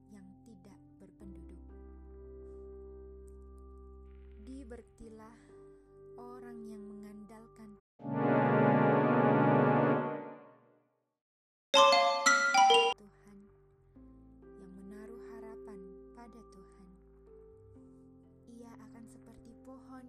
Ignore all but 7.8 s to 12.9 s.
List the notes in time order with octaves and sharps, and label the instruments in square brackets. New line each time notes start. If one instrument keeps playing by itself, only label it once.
[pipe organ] B2 D3 G#3 A#3 C#4 D4
[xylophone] C#5 A5 C6 D6
F5
E6 F6 B6
G5 B5
A#4 F7